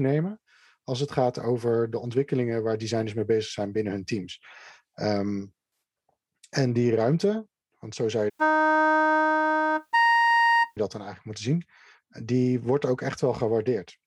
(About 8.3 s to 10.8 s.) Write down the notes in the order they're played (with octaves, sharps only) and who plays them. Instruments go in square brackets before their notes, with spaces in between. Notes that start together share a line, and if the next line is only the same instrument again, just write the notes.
[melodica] D#4
A#5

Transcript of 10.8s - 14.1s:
dat dan eigenlijk moeten zien, die wordt ook echt wel gewaardeerd.